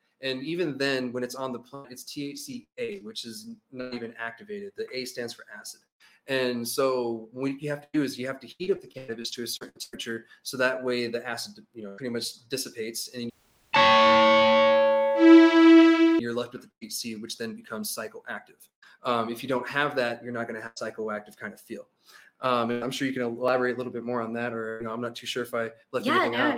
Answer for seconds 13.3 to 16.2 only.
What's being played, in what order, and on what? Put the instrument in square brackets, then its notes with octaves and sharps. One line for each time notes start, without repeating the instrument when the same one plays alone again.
[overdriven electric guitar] C#5 A5
[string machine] E4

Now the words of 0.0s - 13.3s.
And even then, when it's on the plant, it's THCA, which is not even activated. The A stands for acid. And so what you have to do is you have to heat up the cannabis to a certain temperature, so that way the acid, you know, pretty much dissipates, and